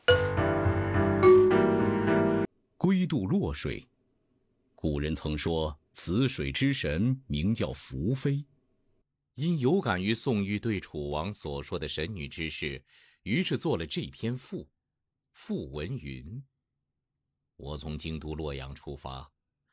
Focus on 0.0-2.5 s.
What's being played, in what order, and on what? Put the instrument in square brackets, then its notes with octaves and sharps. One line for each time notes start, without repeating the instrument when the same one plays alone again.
[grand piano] G1 [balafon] B4
[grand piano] G2 E3 G3
G1
G2 E3 G3
[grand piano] G#2 [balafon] F#4
[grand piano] E3 G3 A#3
G#2
E3 G3 A#3